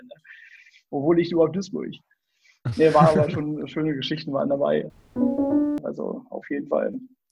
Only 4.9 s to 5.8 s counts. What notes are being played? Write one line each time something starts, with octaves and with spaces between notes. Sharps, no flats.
B3
C#4
C#4
D4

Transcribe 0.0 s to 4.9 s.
Ne? Wo liegt überhaupt Duisburg? Nee, war aber schon schöne Geschichten waren dabei.